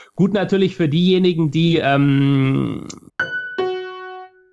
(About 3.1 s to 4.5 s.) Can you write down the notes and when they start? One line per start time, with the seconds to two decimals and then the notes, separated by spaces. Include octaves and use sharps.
3.20 F#6
3.58 F#4